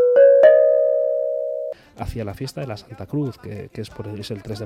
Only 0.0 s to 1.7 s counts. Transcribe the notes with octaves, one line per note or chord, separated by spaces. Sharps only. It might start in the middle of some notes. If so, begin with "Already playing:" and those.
Already playing: B4
C#5
D#5